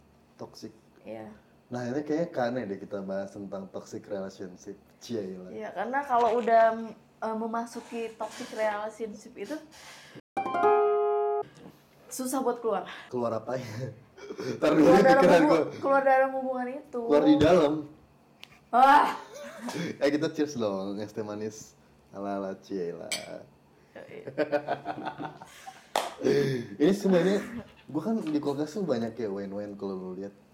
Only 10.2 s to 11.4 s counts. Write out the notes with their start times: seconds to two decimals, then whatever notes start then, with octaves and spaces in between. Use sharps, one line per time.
10.37 G5
10.45 C6
10.54 F5
10.63 G#4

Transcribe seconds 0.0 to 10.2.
Toxic. Iya. Nah ini kayaknya kane deh kita bahas tentang toxic relationship. Cie lah. Iya, karena kalau udah eh, memasuki toxic relationship itu